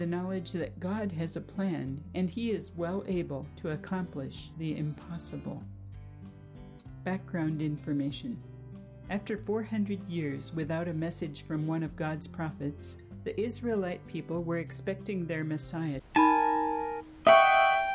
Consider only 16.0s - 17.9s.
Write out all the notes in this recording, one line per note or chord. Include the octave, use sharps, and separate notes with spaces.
D#4 A#4 G#5 A5 B5
D#5 E5 F#5 G5 C#6